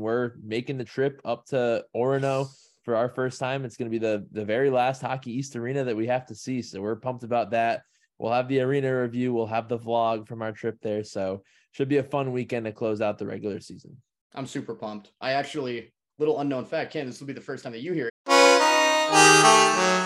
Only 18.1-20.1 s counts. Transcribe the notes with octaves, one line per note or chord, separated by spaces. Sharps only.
C#4 F4 B4
D#4
D#3 G4 G#4
A3 G4
F#3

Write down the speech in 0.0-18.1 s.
We're making the trip up to Orono for our first time. It's going to be the the very last Hockey East arena that we have to see. So we're pumped about that. We'll have the arena review. We'll have the vlog from our trip there. So should be a fun weekend to close out the regular season. I'm super pumped. I actually, little unknown fact, Ken, this will be the first time that you hear